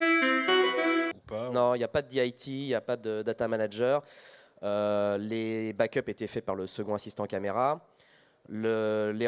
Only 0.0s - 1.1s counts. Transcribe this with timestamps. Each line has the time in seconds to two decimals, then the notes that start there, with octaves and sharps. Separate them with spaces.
0.02 E4
0.22 C4
0.48 F#4
0.64 B4
0.77 E4